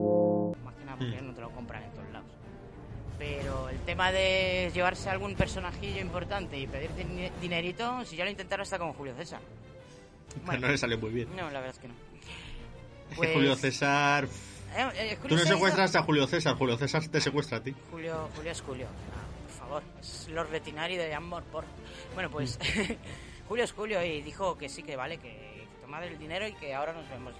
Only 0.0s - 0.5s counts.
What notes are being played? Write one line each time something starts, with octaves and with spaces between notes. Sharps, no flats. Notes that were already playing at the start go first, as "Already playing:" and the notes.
Already playing: G#2 F3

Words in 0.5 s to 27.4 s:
Más que nada porque Mm. no te lo compran en todos lados. Pero el tema de llevarse a algún personajillo importante y pedir din- dinerito, si ya lo intentaron hasta con Julio César. Pero no le salió muy bien. No, la verdad es que no. Es Pues- Julio César... Eh, eh, Tú Julio no secuestras a Julio César, Julio César te secuestra a ti. Julio, Julio es Julio. Ah, por favor, es Lord Retinari de Amor por. Bueno, pues Julio es Julio y dijo que sí, que vale, que tomad el dinero y que ahora nos vemos.